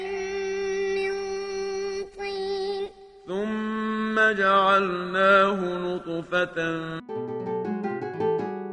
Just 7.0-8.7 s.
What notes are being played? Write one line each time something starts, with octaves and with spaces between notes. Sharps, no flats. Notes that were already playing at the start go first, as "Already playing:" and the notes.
Already playing: B3
G4 A4
B2
G4 A4
F#3
G4 A4
G#3 F#4 G#4
F4 G4
C3
F#4 G#4
E3
G4 A4
G3 F#4 G#4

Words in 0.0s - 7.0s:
من ثم جعلناه نطفة